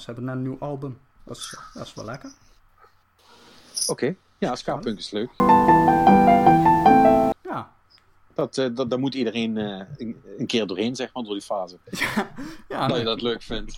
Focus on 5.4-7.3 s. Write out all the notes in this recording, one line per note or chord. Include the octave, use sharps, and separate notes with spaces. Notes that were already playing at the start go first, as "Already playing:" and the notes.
Already playing: E3 G3 B3 C6
A5
E3 A5
G5
G3 B3 G5
F5
E3 G5
A5
A3 C4 G5
E5